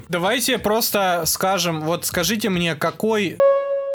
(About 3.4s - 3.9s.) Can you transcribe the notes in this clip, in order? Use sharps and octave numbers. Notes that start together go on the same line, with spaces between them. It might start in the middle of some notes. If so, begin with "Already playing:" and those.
Already playing: C#5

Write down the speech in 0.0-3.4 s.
Давайте просто скажем, вот скажите мне, какой,